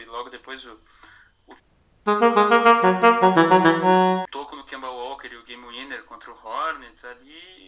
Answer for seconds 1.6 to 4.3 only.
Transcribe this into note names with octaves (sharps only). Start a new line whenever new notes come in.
G#3
A#3
G#3
A#3
A#3
F#3
A#3
F#3
E3
F#3
E3
F#3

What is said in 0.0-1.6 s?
e logo depois o, o